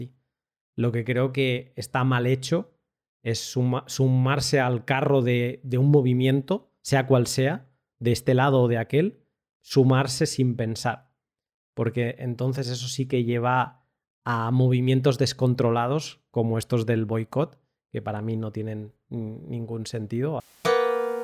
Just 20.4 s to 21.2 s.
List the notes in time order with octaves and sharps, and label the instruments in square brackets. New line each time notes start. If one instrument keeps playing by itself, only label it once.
[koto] A#3 B3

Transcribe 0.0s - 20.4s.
ti. Lo que creo que está mal hecho es sumarse al carro de, de un movimiento, sea cual sea, de este lado o de aquel, sumarse sin pensar. Porque entonces eso sí que lleva a movimientos descontrolados como estos del boicot, que para mí no tienen ningún sentido,